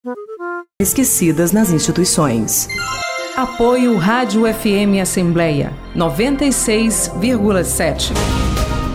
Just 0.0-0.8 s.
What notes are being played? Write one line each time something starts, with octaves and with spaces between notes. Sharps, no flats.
B3
G#4
A4
F4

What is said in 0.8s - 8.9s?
esquecidas nas instituições. Apoio Rádio FM Assembleia 96,7.